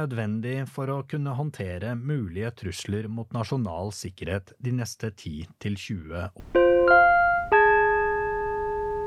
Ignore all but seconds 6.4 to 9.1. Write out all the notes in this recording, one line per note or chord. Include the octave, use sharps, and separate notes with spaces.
F4 C5
F5 F6
G#4 A5 G#6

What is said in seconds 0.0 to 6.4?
nødvendig for å kunne håndtere mulige trusler mot nasjonal sikkerhet de neste 10–20